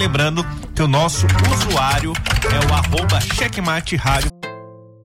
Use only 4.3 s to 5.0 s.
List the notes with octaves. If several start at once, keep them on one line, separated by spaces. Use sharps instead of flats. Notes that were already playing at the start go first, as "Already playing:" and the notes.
Already playing: F3
A2 C5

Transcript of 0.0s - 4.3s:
Lembrando que o nosso usuário é o arroba Checkmate Rádio.